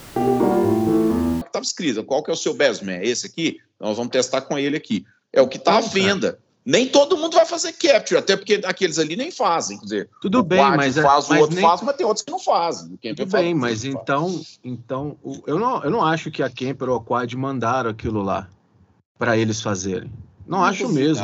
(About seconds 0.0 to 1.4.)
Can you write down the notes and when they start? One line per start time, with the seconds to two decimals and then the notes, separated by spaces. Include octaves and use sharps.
0.16 B2 G4
0.27 G4
0.40 G3 A#3 F#4
0.51 F4
0.63 A2
0.86 E3 A3
1.10 E2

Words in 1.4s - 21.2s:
o que estava escrito. Qual que é o seu best man? Esse aqui? Nós vamos testar com ele aqui. É o que está à venda. Nem todo mundo vai fazer capture, até porque aqueles ali nem fazem. Quer dizer, tudo bem, mas é- faz, mas o outro nem... faz, mas tem outros que não fazem. Tudo bem, mas então, então eu, não, eu não acho que a Kemper ou a Quad mandaram aquilo lá para eles fazerem. Não, não acho mesmo.